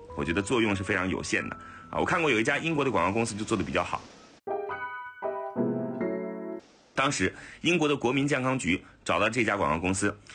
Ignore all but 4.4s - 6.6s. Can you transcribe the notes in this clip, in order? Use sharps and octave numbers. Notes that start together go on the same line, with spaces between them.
G4 G#4 D#5 F5 G5
B5 D#6 F#6 C#7
G4 D#5 E5 G5 B5
A2 C3 F3 G#3 A#3 B3
F#3 A3 C#4 E4 A#6 C7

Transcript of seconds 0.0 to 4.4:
我觉得作用是非常有限的啊。我看过有一家英国的广告公司就做的比较好。